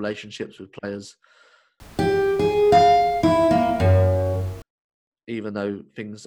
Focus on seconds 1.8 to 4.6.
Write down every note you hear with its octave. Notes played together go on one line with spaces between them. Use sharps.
G4
G#4
F5
E4
A#3
F#2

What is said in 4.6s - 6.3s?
even though things